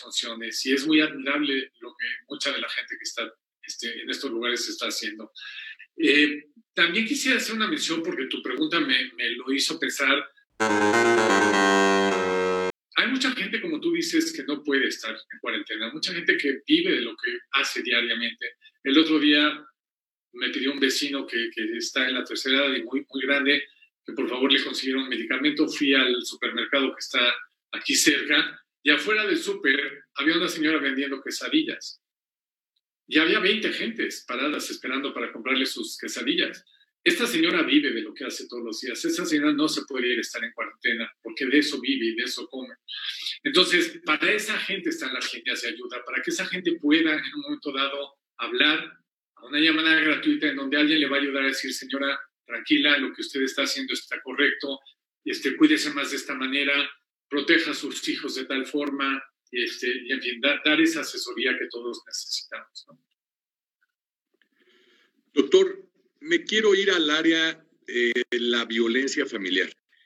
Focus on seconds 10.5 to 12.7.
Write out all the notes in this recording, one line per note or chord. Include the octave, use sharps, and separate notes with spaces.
A2
G#2
G#2
A#2
A#2
A2
G2
G#2
G2
F#2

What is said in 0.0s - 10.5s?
funciones y es muy admirable lo que mucha de la gente que está este, en estos lugares está haciendo. Eh, también quisiera hacer una mención porque tu pregunta me, lo hizo pensar.